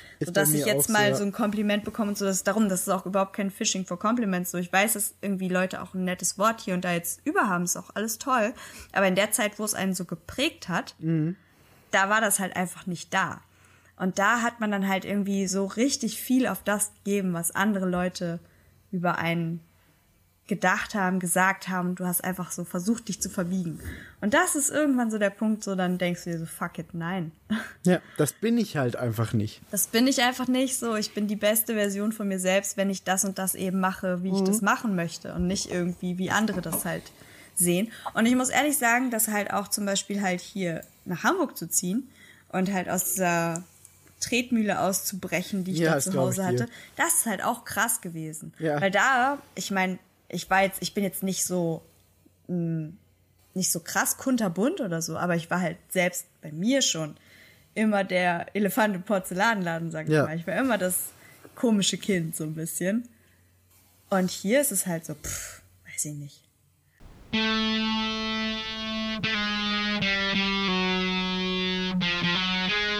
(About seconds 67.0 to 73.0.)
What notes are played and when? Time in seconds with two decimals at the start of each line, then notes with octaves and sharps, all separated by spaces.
67.33 A3
69.24 A3
69.34 G#3
70.02 G3
70.35 G3
70.68 F#3
72.02 F3
72.23 F3
72.35 F#3
72.68 G#3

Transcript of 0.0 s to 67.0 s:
Ist so dass ich jetzt mal so ein Kompliment bekomme und so, das ist darum, das ist auch überhaupt kein Phishing for Compliments. So, ich weiß, dass irgendwie Leute auch ein nettes Wort hier und da jetzt überhaben, ist auch alles toll. Aber in der Zeit, wo es einen so geprägt hat, mhm. da war das halt einfach nicht da. Und da hat man dann halt irgendwie so richtig viel auf das gegeben, was andere Leute über einen gedacht haben, gesagt haben, du hast einfach so versucht, dich zu verbiegen. Und das ist irgendwann so der Punkt, so dann denkst du dir so, fuck it, nein. Ja, das bin ich halt einfach nicht. Das bin ich einfach nicht so. Ich bin die beste Version von mir selbst, wenn ich das und das eben mache, wie ich mhm. das machen möchte und nicht irgendwie, wie andere das halt sehen. Und ich muss ehrlich sagen, dass halt auch zum Beispiel halt hier nach Hamburg zu ziehen und halt aus dieser Tretmühle auszubrechen, die ich ja, da zu Hause hatte, das ist halt auch krass gewesen. Ja. Weil da, ich meine, ich war jetzt, ich bin jetzt nicht so mh, hm, nicht so krass kunterbunt oder so, aber ich war halt selbst bei mir schon immer der Elefant im Porzellanladen, sag ich ja. mal. Ich war immer das komische Kind so ein bisschen. Und hier ist es halt so, pff, weiß ich nicht.